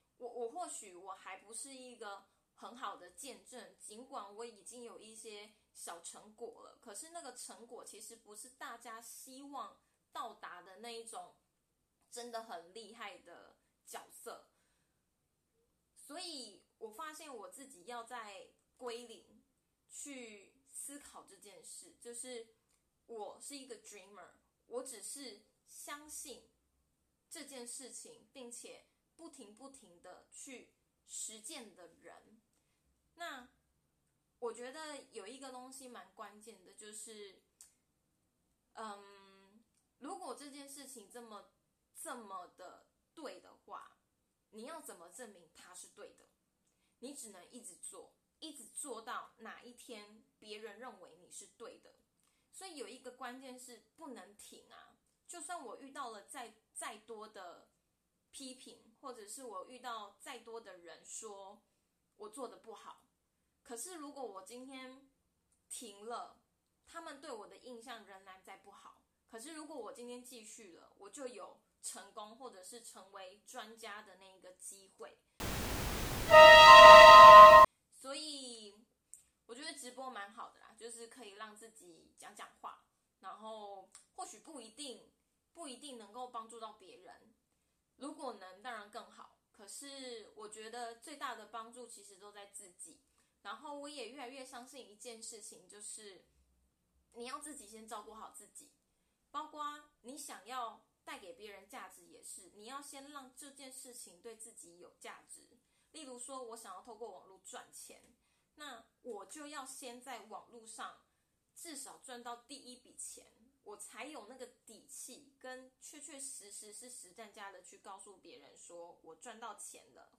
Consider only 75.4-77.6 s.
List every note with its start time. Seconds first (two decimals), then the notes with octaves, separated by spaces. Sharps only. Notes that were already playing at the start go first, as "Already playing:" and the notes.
76.33 D#5 E5 A#5
76.67 C6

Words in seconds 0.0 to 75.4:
我我或许我还不是一个很好的见证，尽管我已经有一些。小成果了，可是那个成果其实不是大家希望到达的那一种，真的很厉害的角色。所以我发现我自己要在归零去思考这件事，就是 我是一个 dreamer，我只是相信这件事情，并且不停不停的去实践的人。那。我觉得有一个东西蛮关键的，就是，嗯，如果这件事情这么这么的对的话，你要怎么证明它是对的？你只能一直做，一直做到哪一天别人认为你是对的。所以有一个关键是不能停啊！就算我遇到了再再多的批评，或者是我遇到再多的人说我做的不好。可是，如果我今天停了，他们对我的印象仍然在不好。可是，如果我今天继续了，我就有成功或者是成为专家的那个机会。